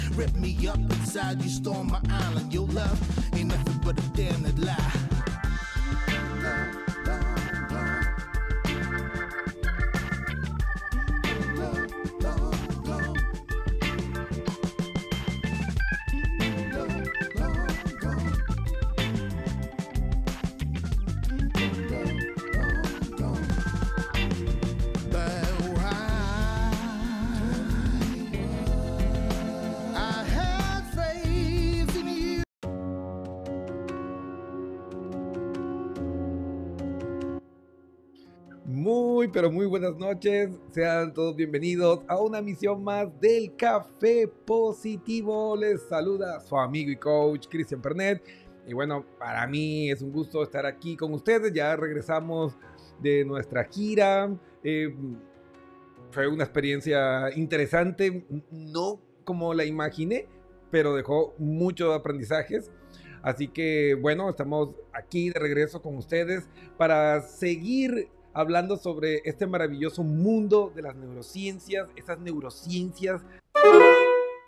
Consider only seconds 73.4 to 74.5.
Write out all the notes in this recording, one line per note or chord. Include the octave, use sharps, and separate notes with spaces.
D5
G#4
F4
B4